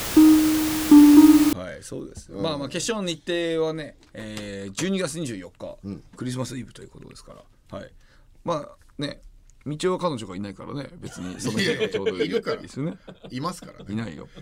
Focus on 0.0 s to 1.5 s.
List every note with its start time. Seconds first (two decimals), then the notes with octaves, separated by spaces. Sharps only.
0.17 D#4
0.91 D4
1.17 D#4